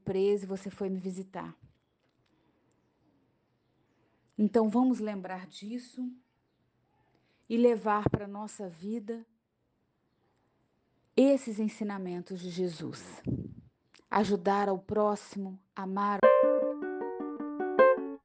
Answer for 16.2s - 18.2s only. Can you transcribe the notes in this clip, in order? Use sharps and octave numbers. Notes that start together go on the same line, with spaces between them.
A#4 C5 D5
D4
D4
F#4
A#4
D4
D4
F#4
A4 C5
C#4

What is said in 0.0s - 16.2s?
preso e você foi me visitar. Então vamos lembrar disso e levar para a nossa vida esses ensinamentos de Jesus. Ajudar ao próximo, amar